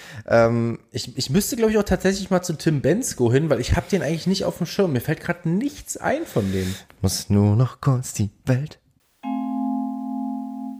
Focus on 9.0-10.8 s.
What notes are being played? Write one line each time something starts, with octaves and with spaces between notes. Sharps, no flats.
A3 C4 F5 G#5